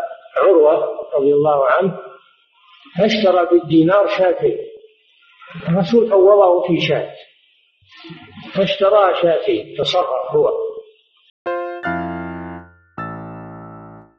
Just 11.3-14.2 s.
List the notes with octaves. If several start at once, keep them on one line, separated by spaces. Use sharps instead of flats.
F4 C5
F2 E4 F5 F6 F#6 A6
A1 E6 A6